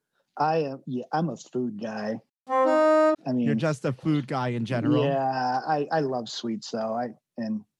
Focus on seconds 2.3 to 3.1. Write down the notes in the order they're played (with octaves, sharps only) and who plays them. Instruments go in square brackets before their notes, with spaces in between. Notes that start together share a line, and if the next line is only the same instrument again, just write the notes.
[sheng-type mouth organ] C4
D#4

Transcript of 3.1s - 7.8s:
I mean, You're just a food guy in general. Yeah, I I love sweets though. I and